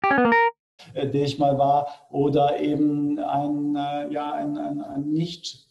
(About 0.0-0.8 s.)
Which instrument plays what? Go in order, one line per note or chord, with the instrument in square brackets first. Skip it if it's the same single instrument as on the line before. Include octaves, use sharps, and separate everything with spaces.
[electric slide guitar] G4
C#4
B3
A#3
A#4